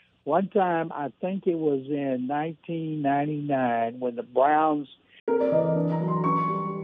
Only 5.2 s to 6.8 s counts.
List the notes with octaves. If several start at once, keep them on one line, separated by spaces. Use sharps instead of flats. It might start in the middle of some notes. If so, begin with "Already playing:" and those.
C4 A#4
D5
E3 D#5
D4
A#5
F#3
C6
C#4 C#6
G3